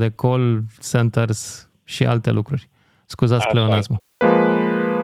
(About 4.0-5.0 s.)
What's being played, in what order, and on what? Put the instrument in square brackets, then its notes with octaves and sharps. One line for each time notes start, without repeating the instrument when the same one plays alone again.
[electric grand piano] F3 G#3 A#3 B4